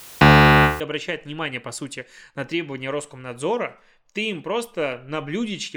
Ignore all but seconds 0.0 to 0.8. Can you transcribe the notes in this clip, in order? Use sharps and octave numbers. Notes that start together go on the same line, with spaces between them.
D2